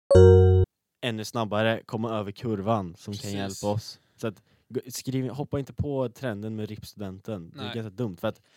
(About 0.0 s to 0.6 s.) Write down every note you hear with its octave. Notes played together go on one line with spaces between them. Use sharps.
C#5
F#2 F#4 A#4